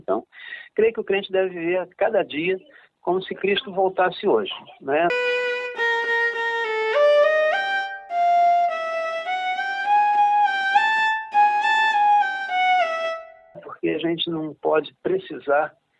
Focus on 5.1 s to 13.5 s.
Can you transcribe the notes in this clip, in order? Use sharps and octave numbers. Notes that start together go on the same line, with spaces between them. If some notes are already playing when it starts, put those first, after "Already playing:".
Already playing: B4
A#4
A#4
A#4
A4
D5
D#5
G5
F5
E5
F#5
G5
G#5
G#5
G5
A5
G#5
A5
G#5
G5
F#5
E5